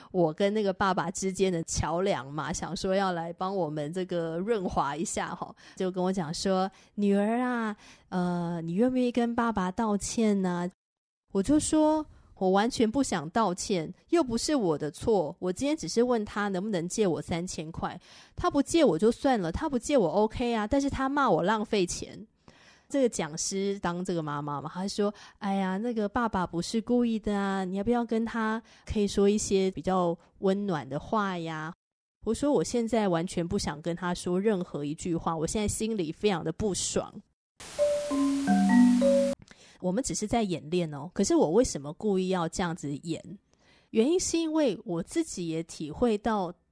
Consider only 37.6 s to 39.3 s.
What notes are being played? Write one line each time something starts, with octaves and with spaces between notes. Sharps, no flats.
D5
C#4
G3
B3
C#5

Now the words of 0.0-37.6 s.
我跟那个爸爸之间的桥梁嘛，想说要来帮我们这个润滑一下，哈，就跟我讲说，女儿啊，呃，你愿不愿意跟爸爸道歉呢？我就说我完全不想道歉，又不是我的错，我今天只是问他能不能借我三千块，他不借我就算了，他不借我 OK 啊，但是他骂我浪费钱。这个讲师当这个妈妈嘛，他说：“哎呀，那个爸爸不是故意的啊，你要不要跟他可以说一些比较温暖的话呀？”我说：“我现在完全不想跟他说任何一句话，我现在心里非常的不爽。